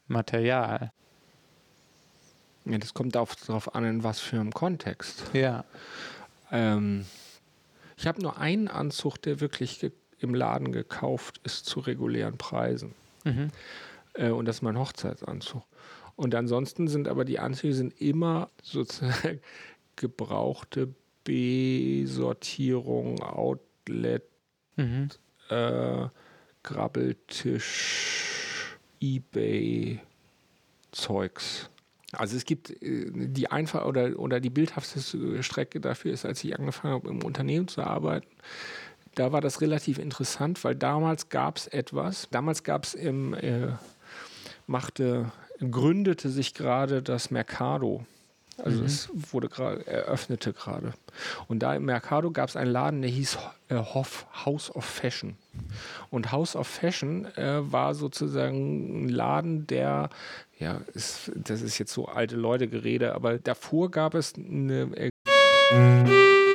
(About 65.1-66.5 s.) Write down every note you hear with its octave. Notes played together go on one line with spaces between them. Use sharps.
C#5
B2
G4